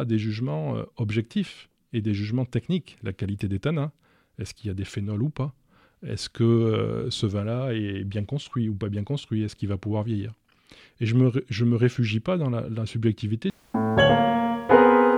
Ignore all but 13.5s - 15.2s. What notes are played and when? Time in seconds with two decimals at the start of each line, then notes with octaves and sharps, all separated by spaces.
13.74 A2
13.97 D1 C#5 G#6 F#7
14.09 A#3
14.69 B3 C4 G#4 A#4 B4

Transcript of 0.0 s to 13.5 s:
des jugements euh, objectifs et des jugements techniques. La qualité des tanins, est-ce qu'il y a des phénols ou pas? Est-ce que euh, ce vin-là est bien construit ou pas bien construit? Est-ce qu'il va pouvoir vieillir? Et je me, je me réfugie pas dans la, subjectivité